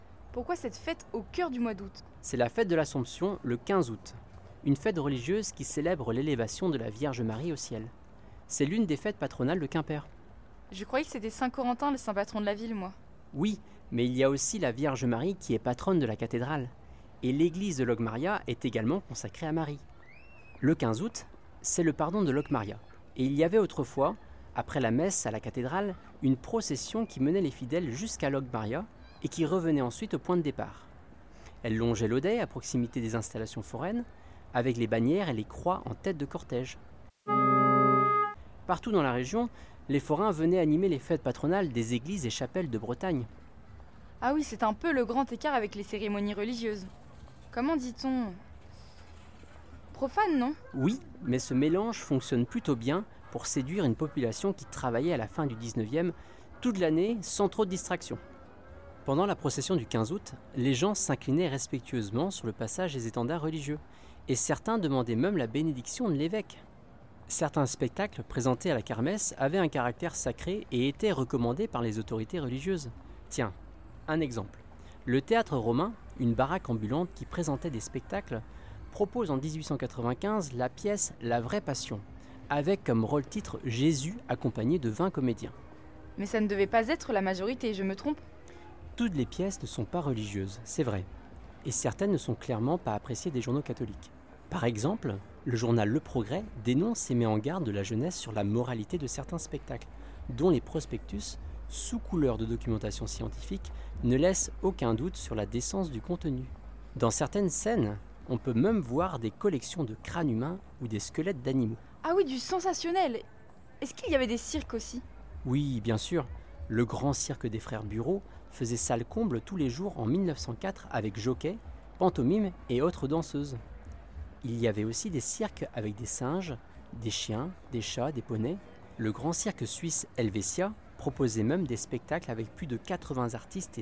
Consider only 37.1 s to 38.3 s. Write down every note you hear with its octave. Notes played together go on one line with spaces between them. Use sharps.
C3 G3 G#3 G#4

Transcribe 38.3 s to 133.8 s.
Partout dans la région, les forains venaient animer les fêtes patronales des églises et chapelles de Bretagne. Ah oui, c'est un peu le grand écart avec les cérémonies religieuses. Comment dit-on? Profane, non? Oui, mais ce mélange fonctionne plutôt bien pour séduire une population qui travaillait à la fin du 19e toute l'année sans trop de distractions. Pendant la procession du 15 août, les gens s'inclinaient respectueusement sur le passage des étendards religieux, et certains demandaient même la bénédiction de l'évêque. Certains spectacles présentés à la kermesse avaient un caractère sacré et étaient recommandés par les autorités religieuses. Tiens, un exemple. Le théâtre romain, une baraque ambulante qui présentait des spectacles, propose en 1895 la pièce La vraie passion, avec comme rôle-titre Jésus accompagné de 20 comédiens. Mais ça ne devait pas être la majorité, je me trompe? Toutes les pièces ne sont pas religieuses, c'est vrai, et certaines ne sont clairement pas appréciées des journaux catholiques. Par exemple, le journal Le Progrès dénonce et met en garde de la jeunesse sur la moralité de certains spectacles, dont les prospectus, sous couleur de documentation scientifique, ne laissent aucun doute sur la décence du contenu. Dans certaines scènes, on peut même voir des collections de crânes humains ou des squelettes d'animaux. Ah oui, du sensationnel Est-ce qu'il y avait des cirques aussi? Oui, bien sûr. Le grand cirque des frères Bureau faisait salle comble tous les jours en 1904 avec jockey, pantomime et autres danseuses. Il y avait aussi des cirques avec des singes, des chiens, des chats, des poneys. Le grand cirque suisse Helvetia proposait même des spectacles avec plus de 80 artistes et